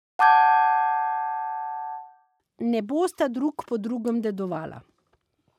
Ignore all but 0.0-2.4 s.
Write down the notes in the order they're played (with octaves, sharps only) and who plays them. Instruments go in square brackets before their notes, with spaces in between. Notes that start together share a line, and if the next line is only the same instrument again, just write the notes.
[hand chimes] F#5 A5 D6 G6 G#6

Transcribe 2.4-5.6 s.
ne bosta drug po drugem dedovala.